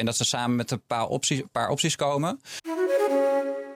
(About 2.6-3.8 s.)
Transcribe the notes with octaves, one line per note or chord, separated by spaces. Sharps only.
E4
F#4
C#5
G#4
C#4